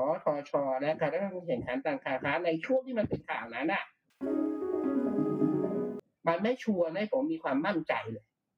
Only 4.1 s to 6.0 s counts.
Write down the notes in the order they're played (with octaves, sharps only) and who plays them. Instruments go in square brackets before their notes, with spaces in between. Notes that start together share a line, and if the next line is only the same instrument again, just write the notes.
[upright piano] C#4 [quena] F#4
[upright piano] D#4 [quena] G#4
[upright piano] F#4
D#4
C#4
B3
G#3
D#3
F#3
D#3
F#3
G#3
B3